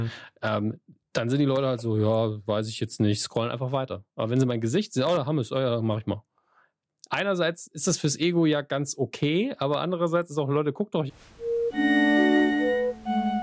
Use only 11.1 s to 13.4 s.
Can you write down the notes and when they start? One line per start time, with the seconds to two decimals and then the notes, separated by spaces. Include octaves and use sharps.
11.39 A#4
11.74 A3 C#4 D4 F#5 A#6
12.16 F#4
12.60 B4
13.05 G#3 A3 F#5